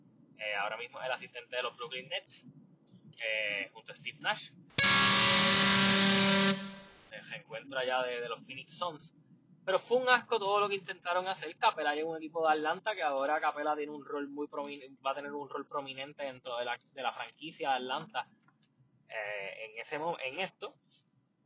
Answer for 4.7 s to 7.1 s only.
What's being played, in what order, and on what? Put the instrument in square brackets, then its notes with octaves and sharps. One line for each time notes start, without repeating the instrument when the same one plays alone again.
[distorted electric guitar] G3 C#5